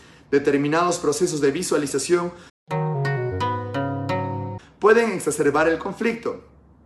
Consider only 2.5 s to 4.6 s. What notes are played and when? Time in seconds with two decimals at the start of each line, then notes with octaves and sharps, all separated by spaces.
2.70 D#3 F#3
2.94 C#3
3.05 F#4
3.17 B2
3.31 F#2
3.40 G#2 B3
3.74 C#3
4.09 F#3